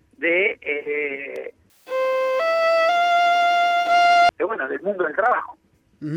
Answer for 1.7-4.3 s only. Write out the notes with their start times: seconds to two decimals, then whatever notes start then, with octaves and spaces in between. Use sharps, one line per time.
1.89 C5
2.39 E5
2.89 F5
3.88 F5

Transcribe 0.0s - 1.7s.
de, eh,